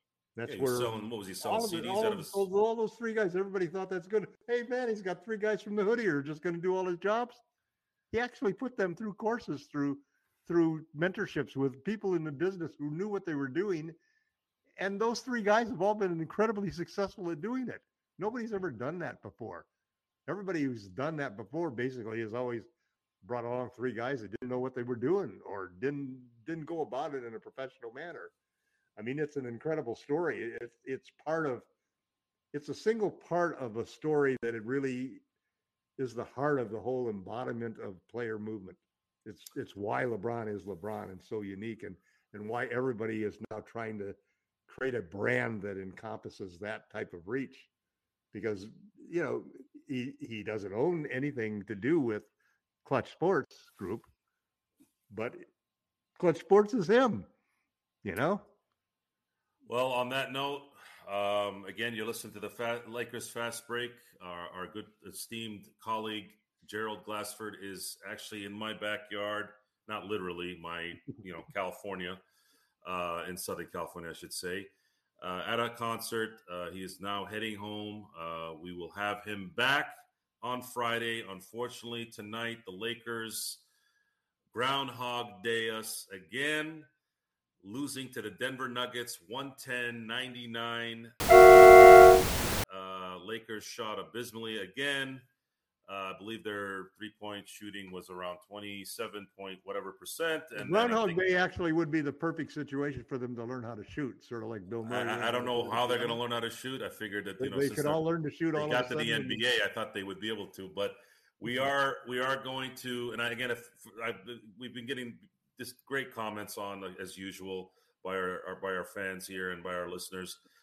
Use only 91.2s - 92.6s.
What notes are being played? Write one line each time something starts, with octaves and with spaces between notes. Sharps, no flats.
F#4 A#4 E5 F5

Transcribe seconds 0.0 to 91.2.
that's Yeah, where selling- what was he selling all, CDs all, out of his- those, all those three guys everybody thought that's good. Hey man he's got three guys from the hoodie who are just going to do all his jobs. He actually put them through courses through through mentorships with people in the business who knew what they were doing. And those three guys have all been incredibly successful at doing it. Nobody's ever done that before. Everybody who's done that before basically has always brought along three guys that didn't know what they were doing or didn't didn't go about it in a professional manner. I mean it's an incredible story. It's it's part of it's a single part of a story that it really is the heart of the whole embodiment of player movement. It's it's why lebron is lebron and so unique and and why everybody is now trying to create a brand that encompasses that type of reach. Because you know he he doesn't own anything to do with Klutch Sports Group but Klutch Sports is him you know Well, on that note, um, again, you listen to the Fat Lakers Fast Break. Our, our good esteemed colleague Gerald Glassford is actually in my backyard, not literally, my you know California, uh, in Southern California, I should say, uh, at a concert. Uh, he is now heading home. Uh, we will have him back on Friday. Unfortunately, tonight the Lakers Groundhog Day us again losing to the Denver Nuggets 110 99.